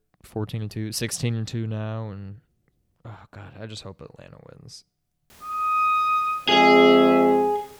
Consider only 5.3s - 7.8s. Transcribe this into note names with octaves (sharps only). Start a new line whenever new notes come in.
D#6
F2 G#3 C4 G#4 E5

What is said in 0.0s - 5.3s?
14 and 2, 16 and 2 now and oh god, I just hope Atlanta wins.